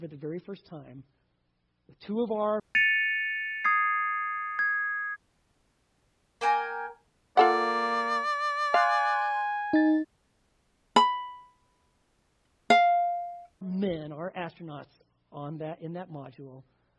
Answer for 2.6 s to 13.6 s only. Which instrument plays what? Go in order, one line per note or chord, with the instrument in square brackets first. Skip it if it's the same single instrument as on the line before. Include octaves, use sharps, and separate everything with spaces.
[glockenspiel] A6 C#7 D#7 F7
D#6 G#6 C7
G#6
[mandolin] A#3 G5 G#5 A#5
[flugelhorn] A#3 [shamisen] F4 A4 F#5 [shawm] D5
[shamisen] F5 [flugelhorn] G#5 [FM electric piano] C6 F#6
[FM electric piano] D#4 A6
[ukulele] B5
F5